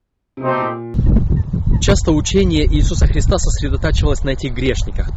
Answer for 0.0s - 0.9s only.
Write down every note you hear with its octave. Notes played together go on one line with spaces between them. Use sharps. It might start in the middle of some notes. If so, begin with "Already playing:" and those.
C3
B2 A3 C4 D#4 G4 C5
A#2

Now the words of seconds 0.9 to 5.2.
часто учение Иисуса Христа сосредотачивалось на этих грешниках.